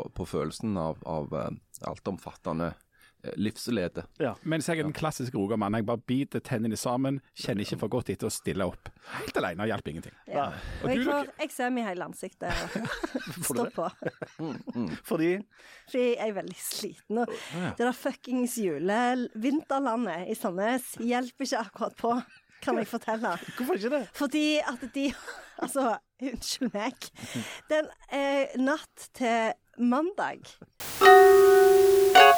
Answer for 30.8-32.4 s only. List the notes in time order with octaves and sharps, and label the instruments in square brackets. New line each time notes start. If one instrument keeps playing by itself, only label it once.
[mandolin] F#4 D#6 E6 [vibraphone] G4
[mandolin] G#4 C#5 F#5 [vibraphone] F5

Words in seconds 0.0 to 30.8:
på følelsen av, av eh, altomfattende eh, livslede. Ja. Mens jeg er den klassiske rogamann. Jeg bare biter tennene sammen, kjenner ikke for godt etter å stille opp. Helt alene, hjelper ingenting. Ja. Og Og jeg du, får eksem i hele ansiktet. Stå på. Fordi Fordi jeg er veldig sliten. Og det der fuckings julevinterlandet i Sandnes hjelper ikke akkurat på, kan jeg fortelle. Hvorfor ikke det? Fordi at de Altså, unnskyld meg. Den eh, natt til mandag